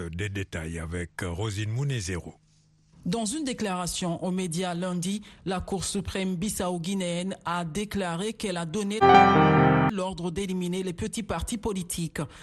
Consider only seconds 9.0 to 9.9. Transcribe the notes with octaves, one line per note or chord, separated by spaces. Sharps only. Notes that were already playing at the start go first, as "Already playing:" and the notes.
Already playing: F2 C3 G4 G5
F#5
G3 G4 G5
D#3
C3